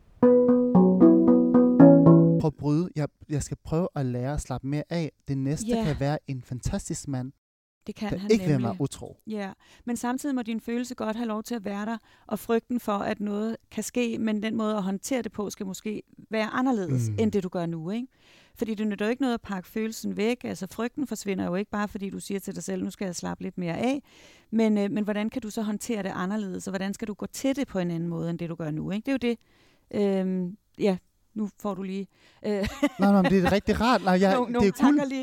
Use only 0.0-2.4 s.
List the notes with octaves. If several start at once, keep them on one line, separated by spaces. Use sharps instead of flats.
B3 B4
B3
F#3
B3 E4
B3
B3
E3 C#4
E3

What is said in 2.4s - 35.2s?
prøve at bryde. Jeg, jeg skal prøve at lære at slappe mere af. Det næste Ja. kan være en fantastisk mand, det kan der han ikke nemlig. mig utro. Ja, men samtidig må din følelse godt have lov til at være der, og frygten for, at noget kan ske, men den måde at håndtere det på, skal måske være anderledes, Mm. end det du gør nu. Ikke? Fordi det nytter jo ikke noget at pakke følelsen væk. Altså frygten forsvinder jo ikke bare, fordi du siger til dig selv, nu skal jeg slappe lidt mere af. Men, øh, men hvordan kan du så håndtere det anderledes, og hvordan skal du gå til det på en anden måde, end det du gør nu? Ikke? Det er jo det. Øhm, ja, nu får du lige... Øh, Nej, nej, men det er rigtig rart. Nej, jeg, Nogle- det, nogle er guld, lige.